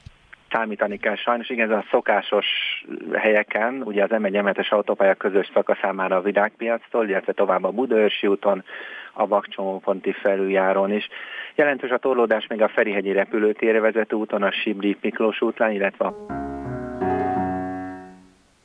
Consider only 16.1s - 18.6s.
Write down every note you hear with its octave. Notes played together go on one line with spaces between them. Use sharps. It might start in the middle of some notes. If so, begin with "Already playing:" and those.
Already playing: G#3
C#2
B2
F#2 F#4
G#4
F#4
F#2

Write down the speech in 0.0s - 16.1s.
számítani kell sajnos. Igen, ez a szokásos helyeken, ugye az M1 autópálya közös szakaszámára a Vidágpiactól, illetve tovább a Budaörsi úton, a Vakcsomóponti felüljárón is. Jelentős a torlódás még a Ferihegyi repülőtérre vezető úton, a Sibri Miklós útlán, illetve a